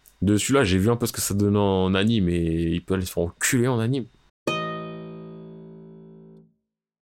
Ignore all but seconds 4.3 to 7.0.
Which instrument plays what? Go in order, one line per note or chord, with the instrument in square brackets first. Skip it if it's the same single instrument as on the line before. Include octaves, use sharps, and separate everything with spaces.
[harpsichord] A1 [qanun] D#5